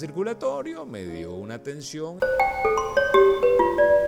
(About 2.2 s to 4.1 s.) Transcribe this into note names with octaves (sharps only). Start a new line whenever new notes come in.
C5
G5
A4
C6
C#5
G4
B4
F4
D5